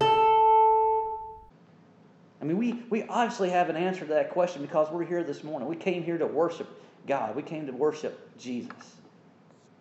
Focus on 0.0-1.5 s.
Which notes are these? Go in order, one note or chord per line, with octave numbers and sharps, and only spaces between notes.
A4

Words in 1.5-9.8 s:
I mean, we, we obviously have an answer to that question because we're here this morning. We came here to worship God, we came to worship Jesus.